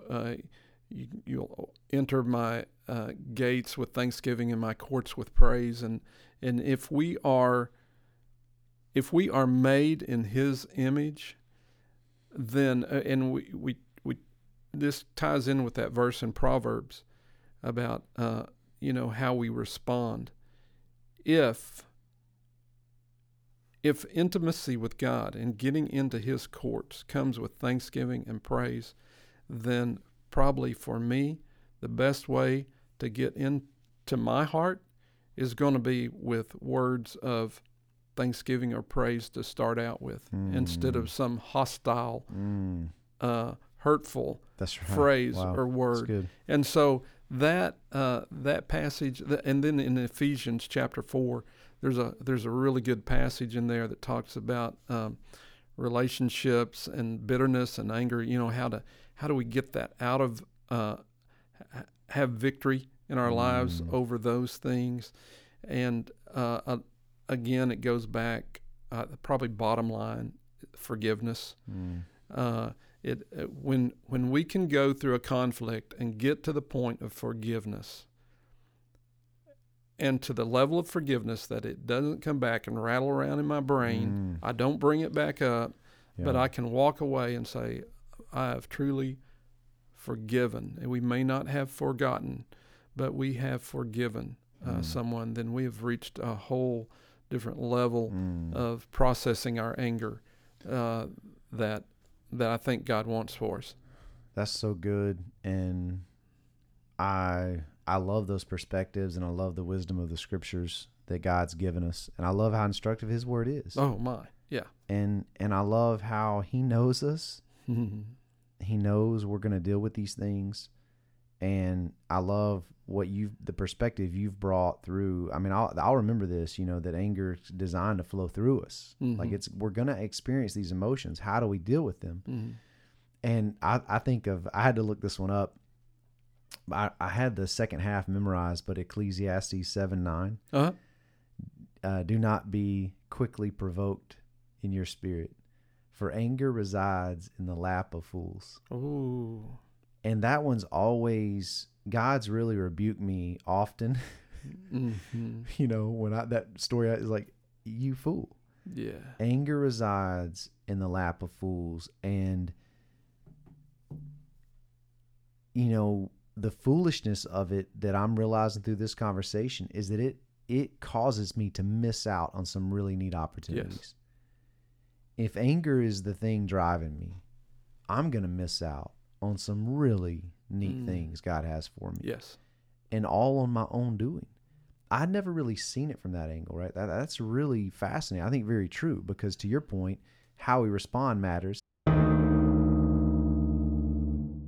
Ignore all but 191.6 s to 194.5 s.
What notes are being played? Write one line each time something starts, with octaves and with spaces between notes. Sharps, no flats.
D2 D#3